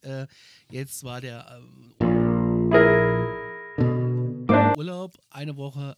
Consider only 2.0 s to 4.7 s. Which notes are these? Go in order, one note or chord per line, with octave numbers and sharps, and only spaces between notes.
A#1 A#2
E4 G#4 A#4
B2 D3
G#2 A#3 D4 C5 D6